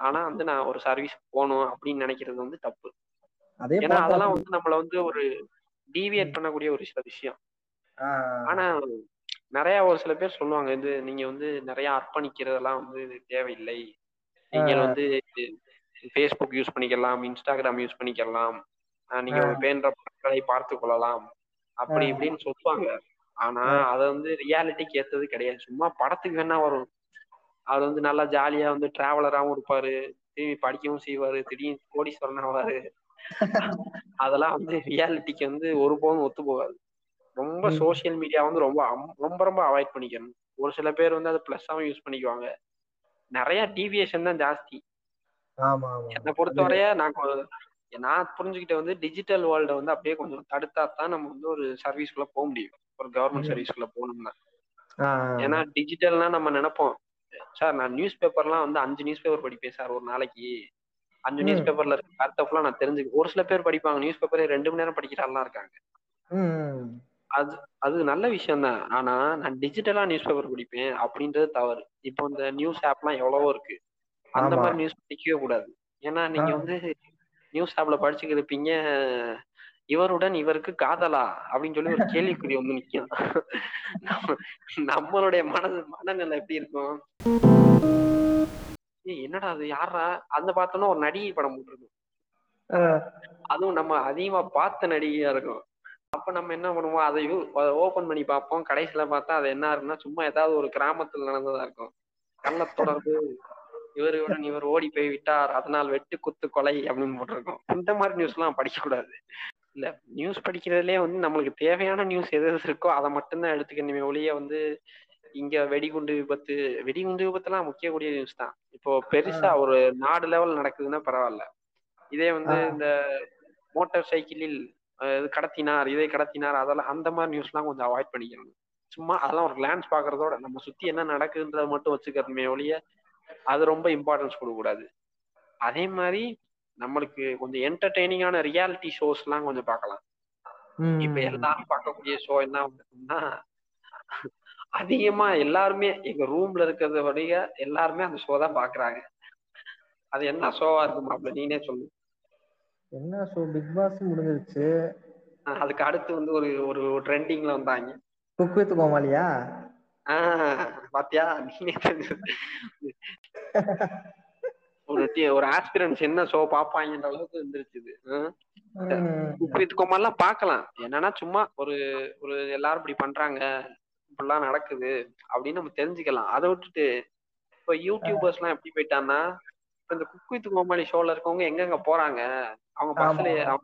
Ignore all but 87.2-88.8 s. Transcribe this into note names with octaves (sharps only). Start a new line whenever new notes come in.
A#3
C3 E3 G3 A3 B3
D#4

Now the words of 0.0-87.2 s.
ஆனா வந்து நான் ஒரு சர்வீஸ் போகணும் அப்படின்னு நினைக்கிறது வந்து தப்பு. ஏன்னா அதெல்லாம் வந்து நம்மள வந்து ஒரு டீவியேட் பண்ணக்கூடிய ஒரு சில விஷயம். ஆனா நிறைய ஒரு சில பேர் சொல்லுவாங்க இது நீங்க வந்து நிறைய அர்ப்பணிக்கிறதெல்லாம் வந்து தேவையில்லை. நீங்க. வந்து ஃபேஸ்புக் யூஸ் பண்ணிக்கலாம் இன்ஸ்டாகிராம் யூஸ் பண்ணிக்கலாம். நீங்க பேன்ற படங்களை பார்த்து கொள்ளலாம். அப்படி. இப்படின்னு சொல்லுவாங்க. ஆனா அதை வந்து ரியாலிட்டிக்கு ஏத்தது கிடையாது. சும்மா படத்துக்கு வேணா வரும். அவர் வந்து நல்லா ஜாலியா வந்து டிராவலராகவும் இருப்பாரு. திரும்பி படிக்கவும் செய்வாரு. திடீர்னு கோடீஸ்வரன் ஆவாரு. அதெல்லாம் வந்து ரியாலிட்டிக்கு வந்து ஒருபோதும் ஒத்து போகாது. ரொம்ப ம். சோஷியல் மீடியா வந்து ரொம்ப ரொம்ப ரொம்ப அவாய்ட் பண்ணிக்கணும். ஒரு சில பேர் வந்து அதை பிளஸ்ஸாவும் யூஸ் பண்ணிக்குவாங்க. நிறைய டீவியேஷன் தான் ஜாஸ்தி. என்னை பொறுத்தவரைய நான் நான் புரிஞ்சுக்கிட்ட வந்து டிஜிட்டல் வேர்ல்ட வந்து அப்படியே கொஞ்சம் தடுத்தா தான் நம்ம வந்து ஒரு சர்வீஸ்குள்ள போக முடியும். ஒரு கவர்மெண்ட் ம். சர்வீஸ்குள்ள போகணும்னா. ஏன்னா டிஜிட்டல்னா நம்ம நினைப்போம். சார் நான் நியூஸ் பேப்பர்லாம் வந்து அஞ்சு நியூஸ் பேப்பர் படிப்பேன் சார் ஒரு நாளைக்கு. அஞ்சு ம். நியூஸ் பேப்பர்ல இருக்க கருத்தை ஃபுல்லா நான் தெரிஞ்சுக்க ஒரு சில பேர் படிப்பாங்க நியூஸ் பேப்பரே ரெண்டு மணி நேரம் படிக்கிறாள்லாம் இருக்காங்க. அது அது நல்ல விஷயம் தான் ஆனா நான் டிஜிட்டலா நியூஸ் பேப்பர் படிப்பேன் அப்படின்றது தவறு. இப்போ இந்த நியூஸ் ஆப்லாம் எவ்வளவோ இருக்கு. அந்த. மாதிரி நியூஸ் படிக்கவே கூடாது. ஏன்னா நீங்க. வந்து நியூஸ் ஆப்ல படிச்சுக்கிட்டு இருப்பீங்க இவருடன் இவருக்கு காதலா? அப்படின்னு சொல்லி ஒரு கேள்விக்குறி வந்து நிக்கும். நம்ம- நம்மளுடைய மனது மனநிலை எப்படி இருக்கும்?